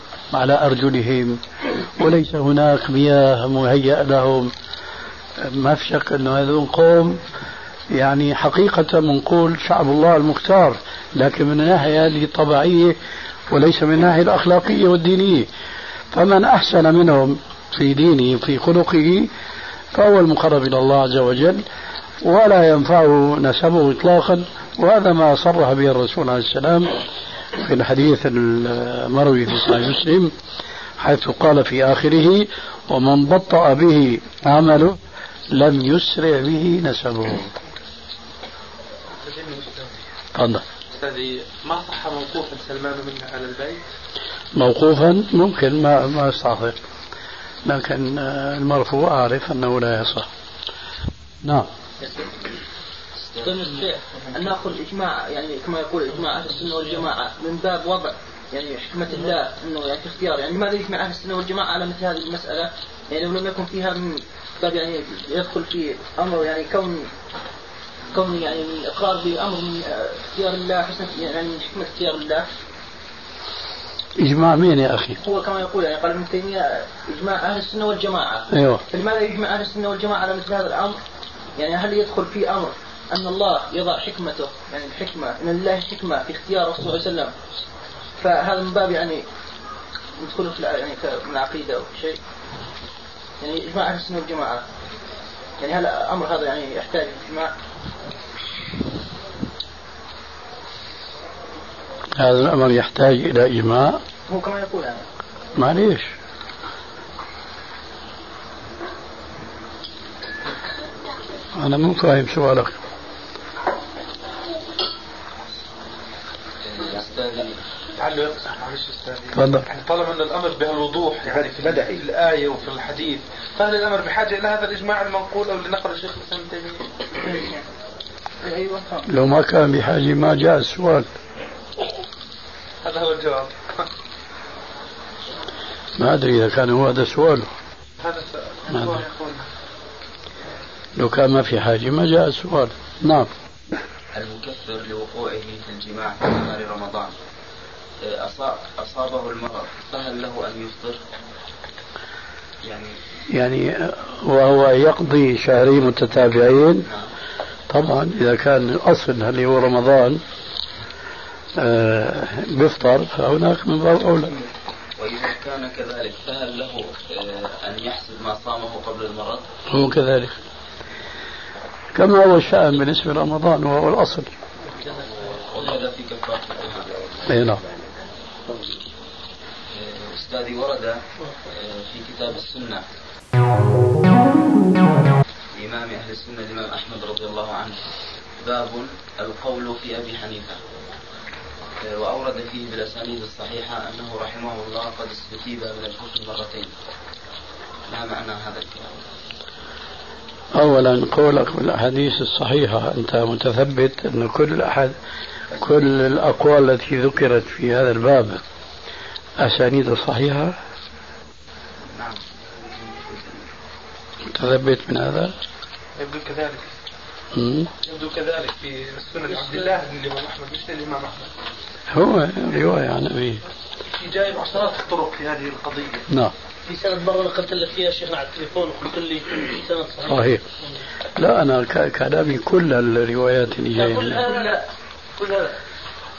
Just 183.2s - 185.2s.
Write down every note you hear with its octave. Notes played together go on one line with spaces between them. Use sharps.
B2
G#2
B2
D#3
F#3
B3
C#4
D#4
C#4
G#3
F#3
F#3
D#3
C#3
C#3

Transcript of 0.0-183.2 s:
على أرجلهم وليس هناك مياه مهيأ لهم. ما في شك أنه هذول قوم يعني حقيقة بنقول شعب الله المختار لكن من الناحية الطبيعية وليس من الناحية الأخلاقية والدينية. فمن أحسن منهم في دينه في خلقه فهو المقرب إلى الله عز وجل ولا ينفعه نسبه إطلاقا وهذا ما صرح به الرسول عليه السلام. في الحديث المروي في صحيح مسلم حيث قال في آخره ومن بطأ به عمله لم يسرع به نسبه. تفضل. ما صح موقوفا سلمان منه على البيت؟ موقوفا ممكن ما ما استعصي لكن المرفوع أعرف أنه لا يصح. نعم. أن نأخذ الإجماع يعني كما يقول إجماع أهل السنة والجماعة من باب وضع يعني حكمة الله أنه يعني في اختيار يعني لماذا يجمع أهل السنة والجماعة على مثل هذه المسألة؟ يعني لو لم يكن فيها من باب يعني يدخل في أمر يعني كون كون يعني الإقرار بأمر من اختيار الله حسن يعني من حكمة اختيار الله. إجماع مين يا أخي؟ هو كما يقول يعني قال ابن تيمية إجماع أهل السنة والجماعة. أيوه. فلماذا يجمع أهل السنة والجماعة على مثل هذا الأمر؟ يعني هل يدخل في أمر أن الله يضع حكمته يعني الحكمة أن لله حكمة في اختيار الرسول صلى الله عليه وسلم. فهذا من باب يعني ندخل في يعني من العقيدة أو شيء. يعني إجماع أهل السنة والجماعة. يعني هل الأمر هذا يعني يحتاج إجماع؟ هذا الأمر يحتاج إلى إجماع. هو كما يقول يعني. معليش. أنا مو فاهم سؤالك. لعله يقصد معلش أستاذي. تفضل. يعني طالما أن الأمر بهالوضوح يعني في الآية وفي الحديث فهل الأمر بحاجة إلى هذا الإجماع المنقول أو لنقل الشيخ الإسلام ابن تيمية؟ أيوه لو ما كان بحاجة ما جاء السؤال. هذا هو الجواب. ما أدري إذا كان هو هذا سؤاله. هذا السؤال نعم. هو يقول لو كان ما في حاجة ما جاء السؤال. نعم. المكفر لوقوعه في الجماع في نهار رمضان. أصاب أصابه المرض فهل له أن يفطر؟ يعني يعني وهو يقضي شهرين متتابعين. نعم. طبعا إذا كان الأصل هل هو رمضان آه، بيفطر فهناك من باب أولى. وإذا كان كذلك فهل له آه، أن يحسب ما صامه قبل المرض؟ هو كذلك. كما هو الشأن بالنسبة لرمضان وهو الأصل. أي نعم أستاذي ورد آه، في كتاب السنة